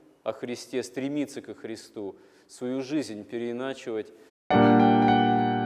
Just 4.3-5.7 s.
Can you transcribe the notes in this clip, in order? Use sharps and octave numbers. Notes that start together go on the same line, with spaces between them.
A#2 G3 A#3 D4 F#5
G5
G5
F#5